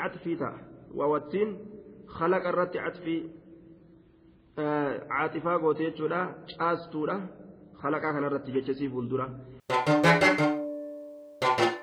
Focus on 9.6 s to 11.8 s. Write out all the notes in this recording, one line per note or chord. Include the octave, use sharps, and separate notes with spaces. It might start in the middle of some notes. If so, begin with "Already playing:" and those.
B2
D3
E2 E3
F#2 F#3
D3
B2
A2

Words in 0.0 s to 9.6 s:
catfii ta'a waawattiin khalaqa irratti catfii caaxifaa goote jechuudha caastuudha halaqaa kanarratti jechasii fuuldura